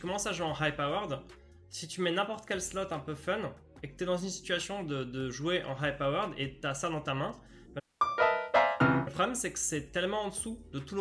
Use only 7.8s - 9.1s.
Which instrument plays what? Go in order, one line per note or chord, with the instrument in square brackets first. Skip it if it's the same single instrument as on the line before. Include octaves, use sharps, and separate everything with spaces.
[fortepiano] D6
A#4 B4 D#5 E5 A5
C5 D5 E5 F5 G#5 A#5
C#2 C3 E3 F6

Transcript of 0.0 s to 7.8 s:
commences à jouer en high powered, si tu mets n'importe quel slot un peu fun et que tu es dans une situation de, jouer en high powered et tu as ça dans ta main, bah,